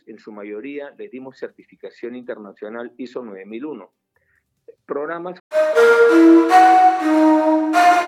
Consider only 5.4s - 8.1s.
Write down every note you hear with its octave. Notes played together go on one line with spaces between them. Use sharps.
D#5
A#4
E4
F#5
D#4
F5